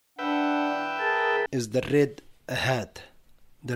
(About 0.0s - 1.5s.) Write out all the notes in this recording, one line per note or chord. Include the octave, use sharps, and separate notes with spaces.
D4 B4 E5 F#5 G5
G#4 A#4 A5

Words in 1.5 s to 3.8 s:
is the red hat. The